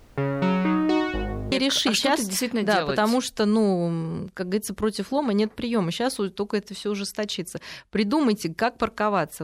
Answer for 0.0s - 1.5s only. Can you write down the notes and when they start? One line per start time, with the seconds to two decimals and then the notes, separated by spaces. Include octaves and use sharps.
0.18 C#3
0.42 F#3
0.65 D#4
0.89 F#4
1.14 G#1